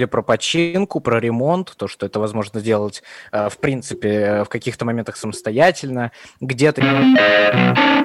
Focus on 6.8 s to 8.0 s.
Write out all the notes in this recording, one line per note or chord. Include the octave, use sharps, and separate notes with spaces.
C3 C#4
C4
G#4 C5 D#5
B2 F#3
C#4 D#4 C#5 A5